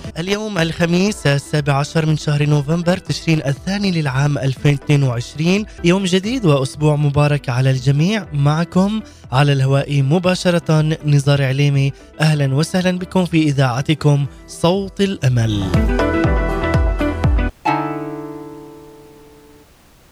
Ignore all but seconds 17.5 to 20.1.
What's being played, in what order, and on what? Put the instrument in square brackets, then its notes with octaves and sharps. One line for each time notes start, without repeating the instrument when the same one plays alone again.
[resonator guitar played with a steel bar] D3 D#4 E4 F#5 G#5 A5